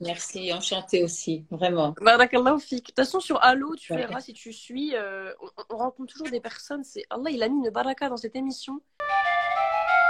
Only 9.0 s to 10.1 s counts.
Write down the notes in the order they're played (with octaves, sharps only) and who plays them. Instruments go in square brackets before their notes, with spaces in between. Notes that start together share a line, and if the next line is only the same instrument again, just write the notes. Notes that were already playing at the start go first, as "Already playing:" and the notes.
Already playing: [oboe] D5
[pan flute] G5
F5
F5
F#5
[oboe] E5 [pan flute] G5
[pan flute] G#5
[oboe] F5 [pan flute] F#5